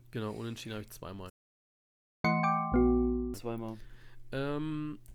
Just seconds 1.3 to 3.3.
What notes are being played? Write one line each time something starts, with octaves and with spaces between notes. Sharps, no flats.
E3 A3 D#5 F#5 C6 C#7
G5 D6
A#1 B3 F#4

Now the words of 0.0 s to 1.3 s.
Genau, unentschieden habe ich zweimal.